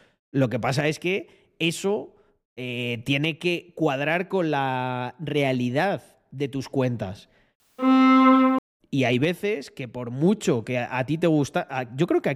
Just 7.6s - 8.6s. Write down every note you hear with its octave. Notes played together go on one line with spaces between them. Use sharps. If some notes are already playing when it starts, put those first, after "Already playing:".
C4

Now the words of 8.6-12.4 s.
Y hay veces que por mucho que a, ti te gusta, yo creo que a